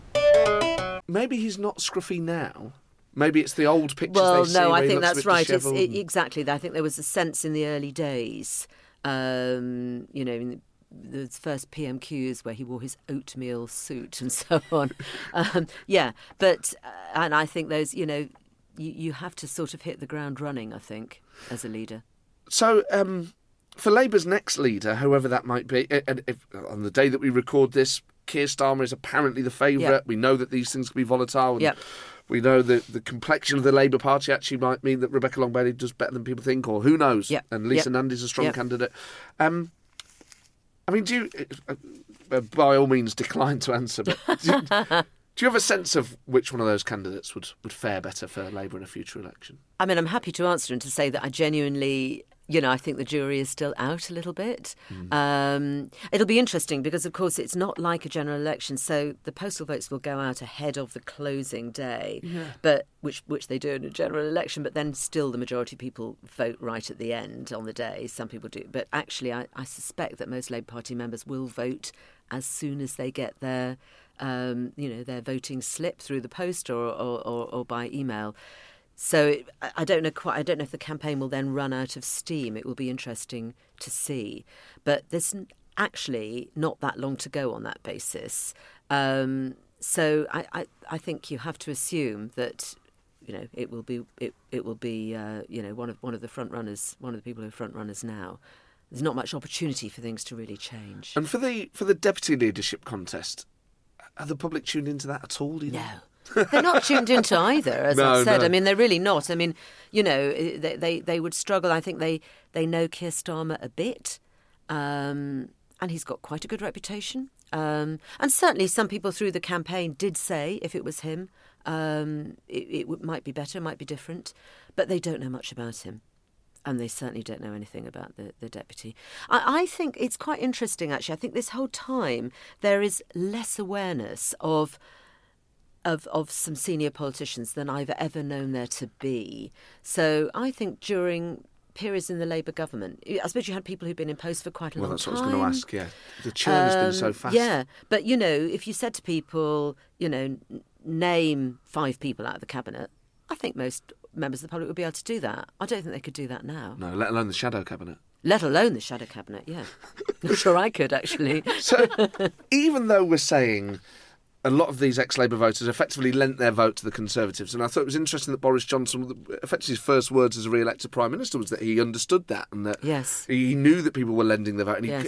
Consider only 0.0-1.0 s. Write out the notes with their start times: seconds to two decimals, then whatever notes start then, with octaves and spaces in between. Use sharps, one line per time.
0.15 D4
0.34 A3
0.46 G#3
0.61 E4
0.78 F#3